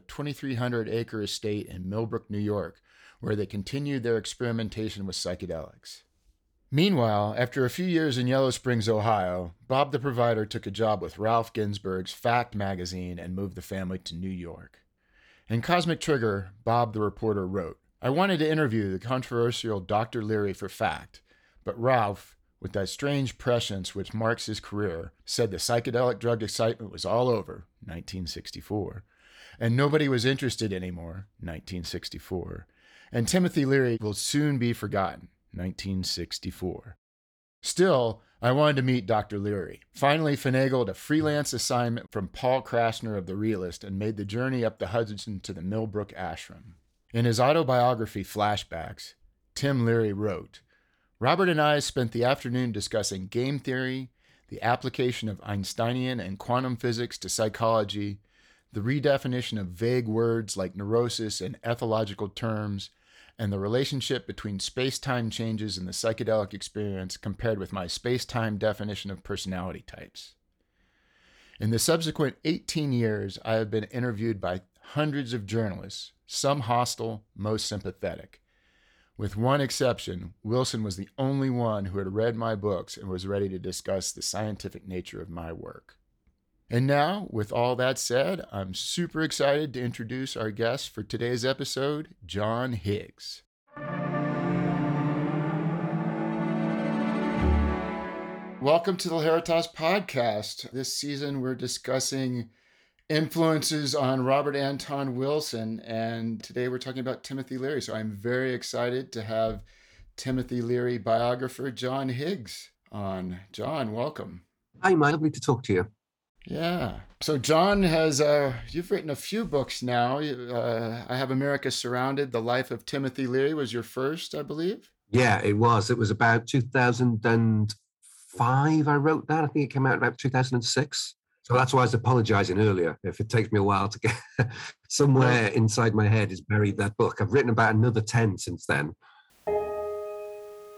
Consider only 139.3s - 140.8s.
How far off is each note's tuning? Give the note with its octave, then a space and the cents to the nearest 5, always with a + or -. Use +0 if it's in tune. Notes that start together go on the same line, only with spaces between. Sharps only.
G#4 +0 D#5 +0